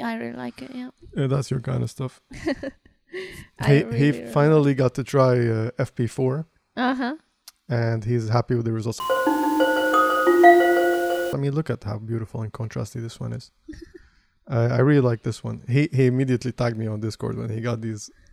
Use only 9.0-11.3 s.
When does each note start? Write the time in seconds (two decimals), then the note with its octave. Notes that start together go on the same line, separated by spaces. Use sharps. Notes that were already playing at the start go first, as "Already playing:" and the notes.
Already playing: C6
9.10 C5
9.27 D#4
9.43 D#4
9.60 C5
9.77 C5
9.93 C5 D#6
10.10 C5
10.27 F4
10.44 F4 F5
10.60 C5
10.77 C5
10.94 C5
11.10 C5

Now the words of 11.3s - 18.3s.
I mean, look at how beautiful and contrasty this one is. I I really like this one. He he immediately tagged me on Discord when he got these